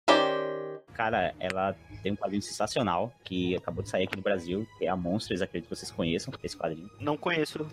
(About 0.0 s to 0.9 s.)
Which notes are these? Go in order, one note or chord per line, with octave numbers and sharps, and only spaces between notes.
D#3 C#4 G4 C5 D5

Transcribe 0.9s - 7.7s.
cara, ela tem um quadrinho sensacional que acabou de sair aqui no Brasil, que é a Monsters, acredito que vocês conheçam esse quadrinho. Não conheço.